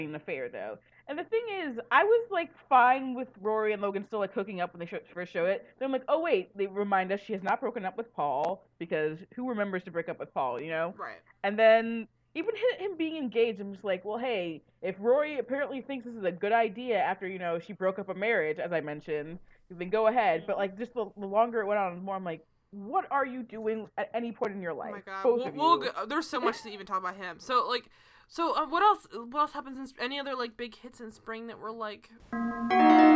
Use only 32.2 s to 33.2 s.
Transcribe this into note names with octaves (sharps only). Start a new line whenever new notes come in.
A#3
A#3
A#3 F#4 F#5
D#4 D#5
A#3 F4 F5
D#4 D#5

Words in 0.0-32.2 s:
an affair though. And the thing is, I was like fine with Rory and Logan still like hooking up when they first show it. Then I'm like, oh wait, they remind us she has not broken up with Paul because who remembers to break up with Paul, you know? right. And then even him being engaged, I'm just like, well, hey, if Rory apparently thinks this is a good idea after you know she broke up a marriage, as I mentioned, then go ahead. But like, just the, the longer it went on, the more I'm like, what are you doing at any point in your life? Oh my god, Both we'll, we'll go, there's so much to even talk about him. So like, so uh, what else? What else happens in sp- any other like big hits in spring that were like?